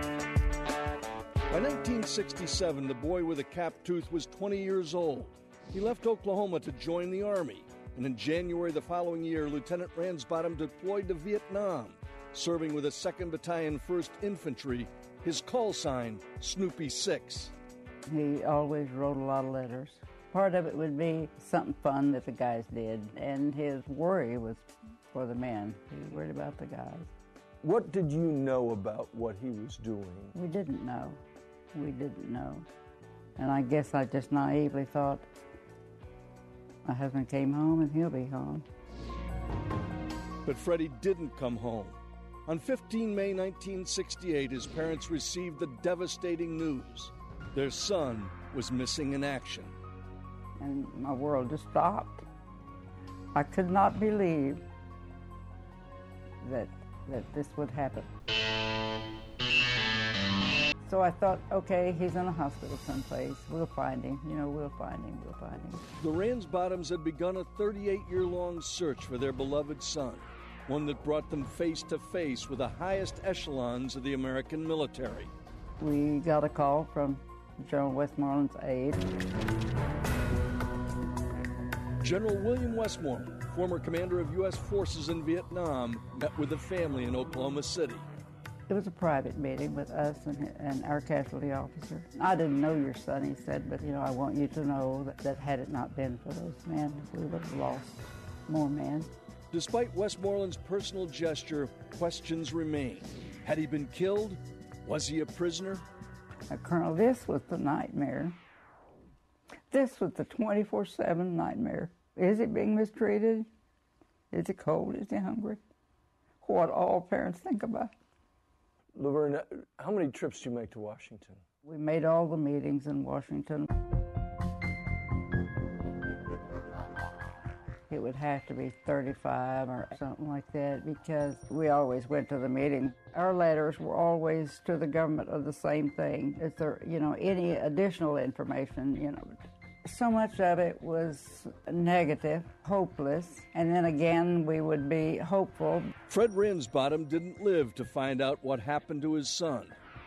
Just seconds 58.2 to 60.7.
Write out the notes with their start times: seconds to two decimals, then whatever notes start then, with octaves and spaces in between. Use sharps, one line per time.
58.29 A2
59.40 B2
59.50 D3
59.60 B2
59.77 A2
60.14 G2
60.41 B2
60.51 D3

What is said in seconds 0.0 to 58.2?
By 1967, the boy with a capped tooth was 20 years old. He left Oklahoma to join the Army, and in January the following year, Lieutenant Ransbottom deployed to Vietnam, serving with the 2nd Battalion, 1st Infantry, his call sign, Snoopy 6. He always wrote a lot of letters. Part of it would be something fun that the guys did, and his worry was for the men. He was worried about the guys. What did you know about what he was doing? We didn't know. We didn't know. And I guess I just naively thought, my husband came home and he'll be home. But Freddie didn't come home. On 15 May 1968, his parents received the devastating news their son was missing in action. And my world just stopped. I could not believe that, that this would happen